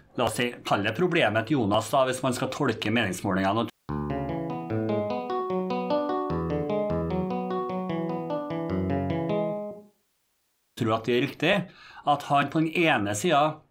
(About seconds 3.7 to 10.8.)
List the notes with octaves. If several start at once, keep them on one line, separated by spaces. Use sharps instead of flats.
D2
C#3
E3
B3
A2
G#3
B3
F#4
F#3
B3
D4
F#4
E2
D3
G#3
E2
F#3
B3
F#4
F#3
E3
B3
D4
E3
F#2
C#3
E3
G#3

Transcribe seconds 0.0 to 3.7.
la oss si, Kall det problemet til Jonas, da, hvis man skal tolke meningsmålingene og